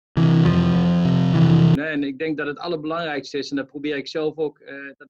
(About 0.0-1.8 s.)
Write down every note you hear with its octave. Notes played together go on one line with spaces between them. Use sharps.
C3 E3
F2 F3
F2
C3
C3 E3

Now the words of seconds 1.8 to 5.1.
Hè? En ik denk dat het allerbelangrijkste is, en dat probeer ik zelf ook, uh, dat